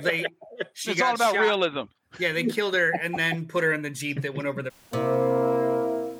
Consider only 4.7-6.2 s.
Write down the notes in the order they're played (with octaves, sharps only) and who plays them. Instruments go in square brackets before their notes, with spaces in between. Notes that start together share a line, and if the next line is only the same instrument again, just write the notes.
[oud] C3 [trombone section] A#3 E4